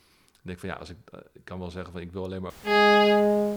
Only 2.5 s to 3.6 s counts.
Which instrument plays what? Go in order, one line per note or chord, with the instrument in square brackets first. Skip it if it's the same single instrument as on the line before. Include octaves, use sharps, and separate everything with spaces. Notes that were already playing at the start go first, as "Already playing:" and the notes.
[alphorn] G#3 [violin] G#4